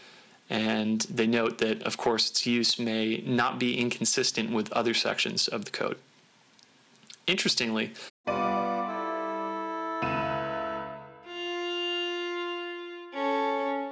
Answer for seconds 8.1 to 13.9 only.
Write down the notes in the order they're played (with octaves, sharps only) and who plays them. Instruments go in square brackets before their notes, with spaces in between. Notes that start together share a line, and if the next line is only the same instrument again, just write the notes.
[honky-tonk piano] G3 D5 D#7 [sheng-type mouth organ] B3 F4 D6
[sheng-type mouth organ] E4 A4
[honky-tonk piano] C#2 D#7 E7
[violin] F4
C#4 A4